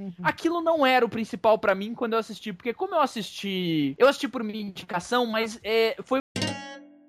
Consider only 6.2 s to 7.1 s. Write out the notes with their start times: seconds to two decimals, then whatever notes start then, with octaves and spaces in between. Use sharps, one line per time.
6.36 C4
6.42 D#4
6.47 C#4